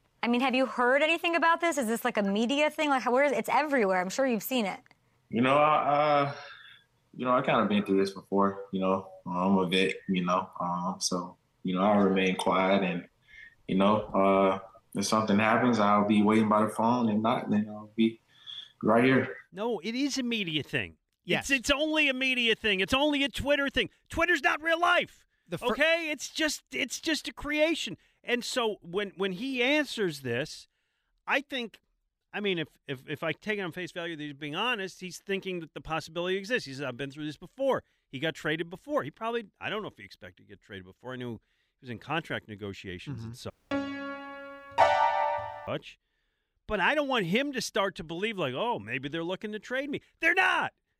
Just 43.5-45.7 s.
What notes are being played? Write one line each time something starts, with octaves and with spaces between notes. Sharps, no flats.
C#4
D5 E5 F#5 G5 A5 A#5